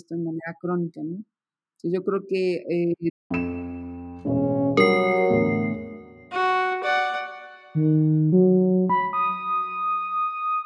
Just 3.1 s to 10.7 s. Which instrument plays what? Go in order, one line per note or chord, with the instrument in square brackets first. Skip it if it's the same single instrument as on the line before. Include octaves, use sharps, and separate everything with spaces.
[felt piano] F2 E7
[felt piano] E1 A1 G#3 [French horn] C#4
[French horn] F#3 [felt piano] G3 [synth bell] A#4 C7
[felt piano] E2 A2 D3
[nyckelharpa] F#4
D5 F#5
[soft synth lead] D#3
F#3
B5
D#6